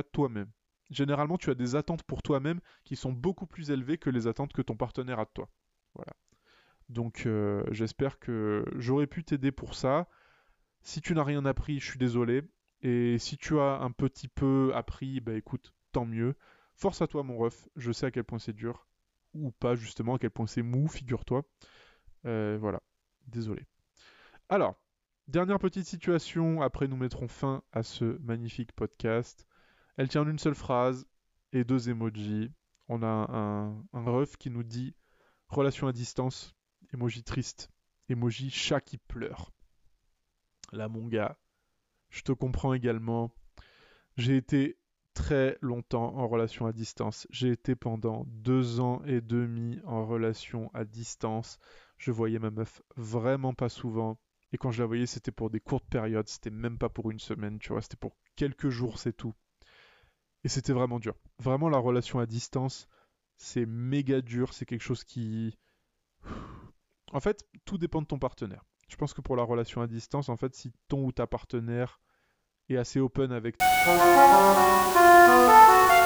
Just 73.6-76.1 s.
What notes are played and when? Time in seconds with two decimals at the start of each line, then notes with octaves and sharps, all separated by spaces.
73.61 F#5
73.86 F3
74.00 F4
74.15 C#4
74.31 G3
74.56 F#4
74.95 F4
75.27 B3
75.48 A4
75.68 F#4
75.89 F5